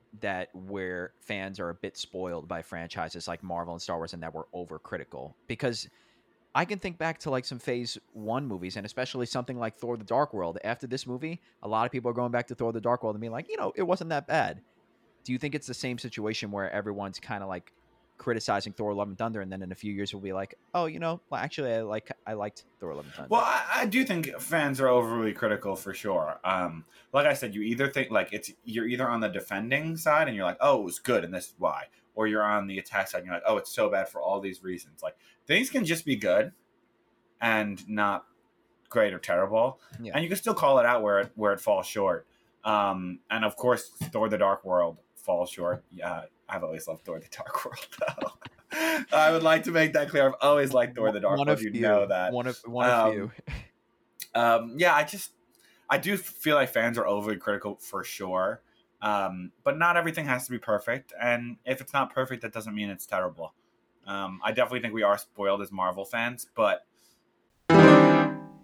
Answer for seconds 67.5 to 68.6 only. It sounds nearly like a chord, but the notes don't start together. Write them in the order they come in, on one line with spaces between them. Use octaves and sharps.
E3 G3 D#3 C4 D4